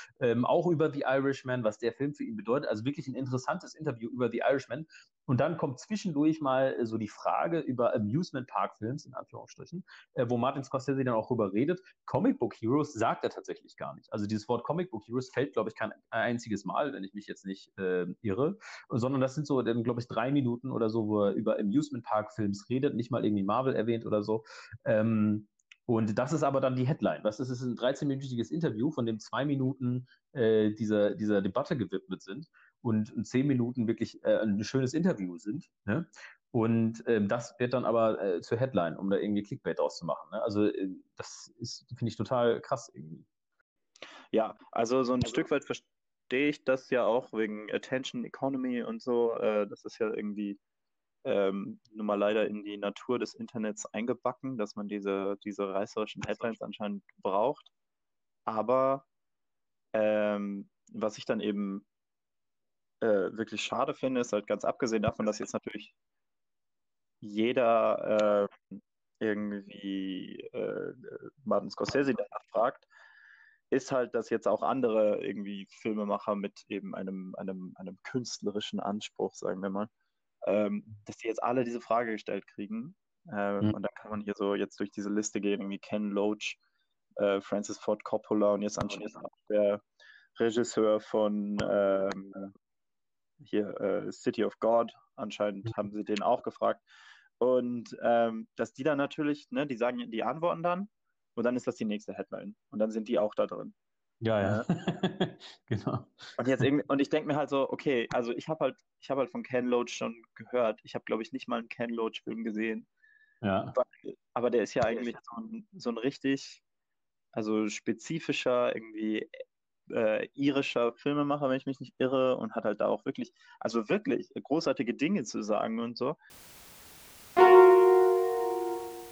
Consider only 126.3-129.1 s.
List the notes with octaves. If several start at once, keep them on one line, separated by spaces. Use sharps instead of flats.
F4 F#4 A#4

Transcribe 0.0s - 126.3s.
ähm, auch über The Irishman, was der Film für ihn bedeutet. Also wirklich ein interessantes Interview über The Irishman. Und dann kommt zwischendurch mal äh, so die Frage über Amusement Park Films, in Anführungsstrichen, äh, wo Martin Scorsese dann auch drüber redet. Comic Book Heroes sagt er tatsächlich gar nicht. Also dieses Wort Comic Book Heroes fällt, glaube ich, kein einziges Mal, wenn ich mich jetzt nicht äh, irre, sondern das sind so, glaube ich, drei Minuten oder so, wo er über Amusement Park Films redet nicht mal irgendwie Marvel erwähnt oder so. Ähm, und das ist aber dann die Headline. Was ist es? Ein 13-minütiges Interview, von dem zwei Minuten äh, dieser, dieser Debatte gewidmet sind und zehn Minuten wirklich äh, ein schönes Interview sind. Ne? Und ähm, das wird dann aber äh, zur Headline, um da irgendwie Clickbait auszumachen. Ne? Also äh, das ist, finde ich, total krass irgendwie. Ja, also so ein also, Stück weit verstehe ich das ja auch wegen Attention Economy und so. Äh, das ist ja irgendwie ähm, nun mal leider in die Natur des Internets eingebacken, dass man diese, diese reißerischen Headlines anscheinend braucht. Aber ähm, was ich dann eben äh, wirklich schade finde, ist halt ganz abgesehen davon, dass jetzt natürlich jeder äh, irgendwie äh, Martin Scorsese danach fragt, ist halt, dass jetzt auch andere irgendwie Filmemacher mit eben einem, einem, einem künstlerischen Anspruch, sagen wir mal, ähm, dass die jetzt alle diese Frage gestellt kriegen. Ähm, mhm. Und dann kann man hier so jetzt durch diese Liste gehen, irgendwie Ken Loach, äh, Francis Ford Coppola und jetzt anschließend auch der Regisseur von ähm, hier äh, City of God. Anscheinend mhm. haben sie den auch gefragt. Und ähm, dass die dann natürlich, ne, die sagen, die antworten dann und dann ist das die nächste Headline. Und dann sind die auch da drin. Ja, ja. genau. Und jetzt irgendwie, und ich denke mir halt so, okay, also ich habe halt, ich habe halt von Ken Loach schon gehört. Ich habe, glaube ich, nicht mal einen Ken Loach-Film gesehen. Ja. Aber, aber, der ist ja eigentlich so ein, so ein richtig, also spezifischer, irgendwie äh, irischer Filmemacher, wenn ich mich nicht irre, und hat halt da auch wirklich, also wirklich großartige Dinge zu sagen und so.